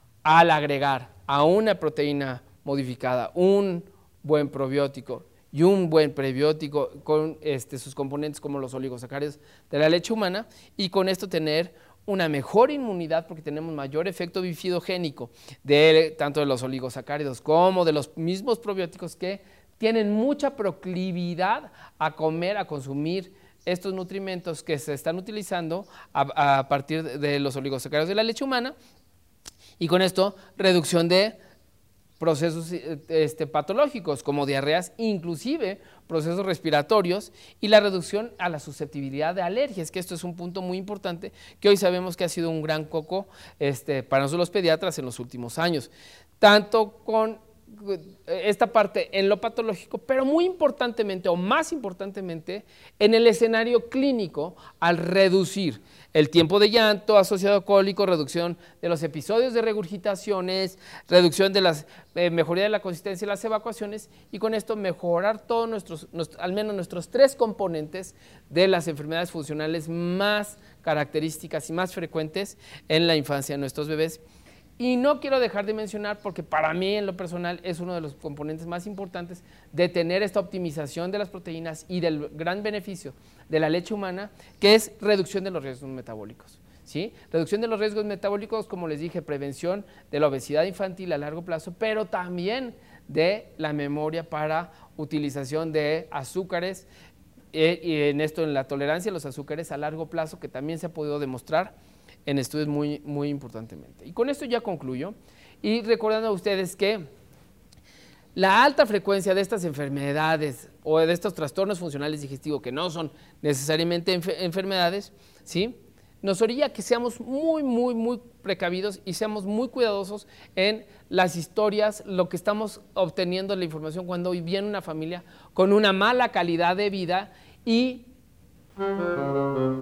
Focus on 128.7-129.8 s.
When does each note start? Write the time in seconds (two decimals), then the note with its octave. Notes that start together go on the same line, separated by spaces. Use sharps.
128.79 G3
128.98 F3
129.16 C#3
129.34 C#3
129.53 C3